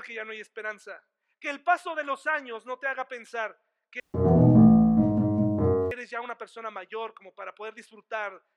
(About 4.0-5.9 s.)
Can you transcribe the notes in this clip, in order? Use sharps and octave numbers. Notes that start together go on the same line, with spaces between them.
F#2 F#3
E2 E3
B1 B2
G#2
A1 A2
G#2
G#2
G#2
F#2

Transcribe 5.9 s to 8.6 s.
eres ya una persona mayor como para poder disfrutar